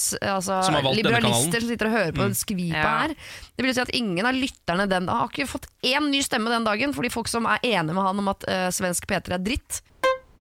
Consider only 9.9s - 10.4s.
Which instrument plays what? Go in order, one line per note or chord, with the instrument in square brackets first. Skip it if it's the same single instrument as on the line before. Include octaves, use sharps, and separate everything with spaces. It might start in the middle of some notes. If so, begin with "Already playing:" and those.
[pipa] C5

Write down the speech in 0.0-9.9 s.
Altså, liberalister som sitter og hører på Mm. skvipet Ja. her. Det vil si at ingen av lytterne den har ikke fått én ny stemme den dagen, fordi folk som er enige med han om at eh, svensk P3 er dritt,